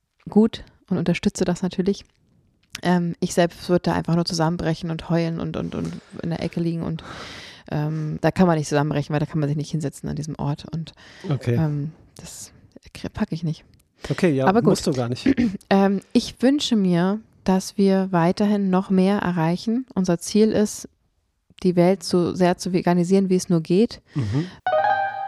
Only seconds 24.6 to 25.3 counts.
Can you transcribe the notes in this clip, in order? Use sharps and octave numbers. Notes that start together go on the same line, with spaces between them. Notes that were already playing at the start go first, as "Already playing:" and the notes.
F#5
D#5
G5
G#5
G5